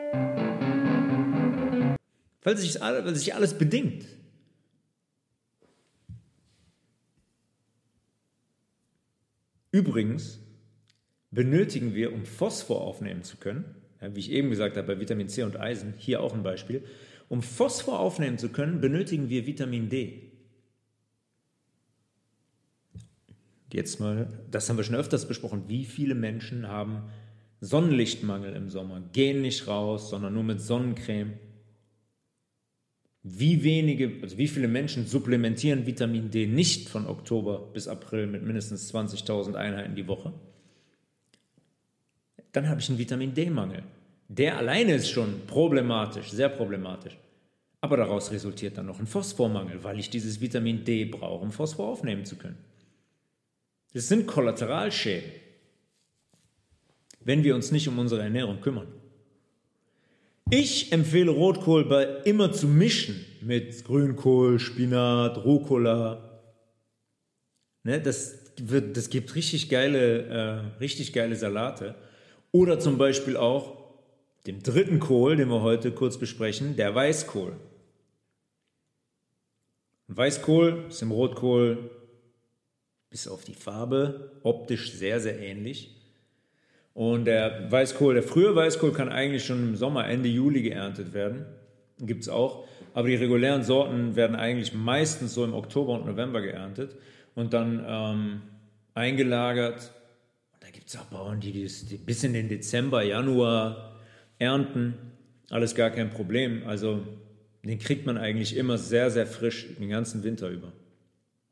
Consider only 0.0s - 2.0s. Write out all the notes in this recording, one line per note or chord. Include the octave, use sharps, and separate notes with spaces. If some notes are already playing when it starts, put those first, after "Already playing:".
Already playing: D4
C3
E3 A3
C3 C#4
D#3 G#3 B3
C3
D#3 G#3 B3
C#4
E2 C4
B3
C#3